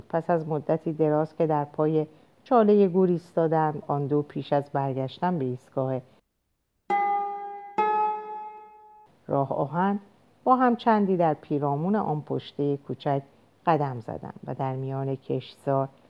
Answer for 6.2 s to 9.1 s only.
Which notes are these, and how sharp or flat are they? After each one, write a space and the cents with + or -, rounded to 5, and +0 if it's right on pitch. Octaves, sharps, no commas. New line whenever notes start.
G#4 -45
G#4 +45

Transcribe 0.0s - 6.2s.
پس از مدتی دراز که در پای چاله گور ایستادند آن دو پیش از برگشتن به ایستگاه